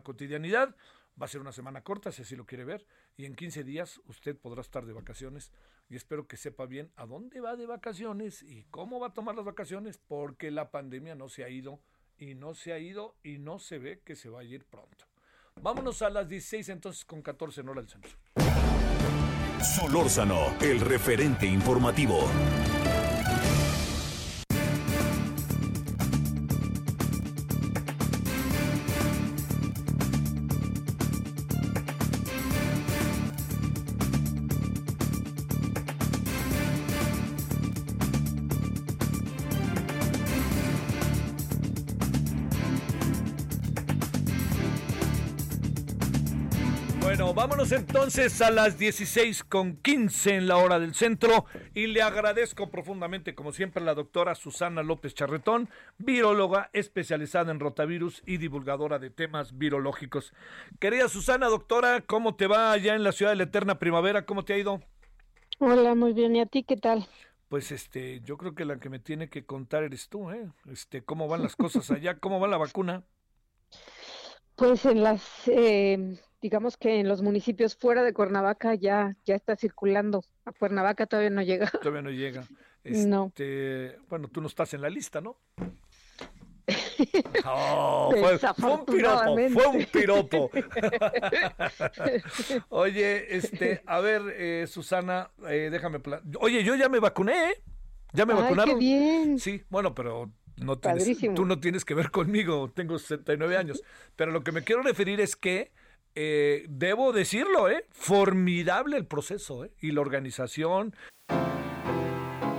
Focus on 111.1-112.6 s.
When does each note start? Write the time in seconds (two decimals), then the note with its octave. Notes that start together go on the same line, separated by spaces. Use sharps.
111.29 E2 C#3 F3 A3 C4
111.85 F2 C3 E3
112.41 C#3 E3 G#3 C#4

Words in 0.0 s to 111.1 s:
cotidianidad. Va a ser una semana corta, si así lo quiere ver, y en 15 días usted podrá estar de vacaciones y espero que sepa bien a dónde va de vacaciones y cómo va a tomar las vacaciones, porque la pandemia no se ha ido y no se ha ido y no se ve que se va a ir pronto. Vámonos a las 16 entonces con 14 en hora del centro. Solórzano, el referente informativo. Vámonos entonces a las 16 con 15 en la hora del centro y le agradezco profundamente, como siempre, a la doctora Susana López Charretón, viróloga especializada en rotavirus y divulgadora de temas virológicos. Querida Susana, doctora, ¿cómo te va allá en la ciudad de la eterna primavera? ¿Cómo te ha ido? Hola, muy bien. ¿Y a ti qué tal? Pues este, yo creo que la que me tiene que contar eres tú, ¿eh? Este, ¿cómo van las cosas allá? ¿Cómo va la vacuna? Pues en las, eh, digamos que en los municipios fuera de Cuernavaca ya, ya está circulando. A Cuernavaca todavía no llega. Todavía no llega. No. Este, Bueno, tú no estás en la lista, ¿no? Oh, fue, fue un piropo, fue un piropo. Oye, este, a ver, eh, Susana, eh, déjame. pla- Oye, yo ya me vacuné, ¿eh? ¿Ya me Ay, vacunaron? qué bien. Sí, bueno, pero no tienes, tú no tienes que ver conmigo, tengo 69 años. Pero lo que me quiero referir es que eh, debo decirlo, ¿eh? Formidable el proceso, ¿eh? Y la organización,